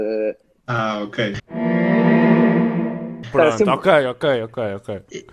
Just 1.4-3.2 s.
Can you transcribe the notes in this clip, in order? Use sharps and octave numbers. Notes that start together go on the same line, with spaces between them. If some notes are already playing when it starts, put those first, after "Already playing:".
E3 F3 G3 A#3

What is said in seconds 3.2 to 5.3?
Pronto, sempre- ok, ok, ok, ok.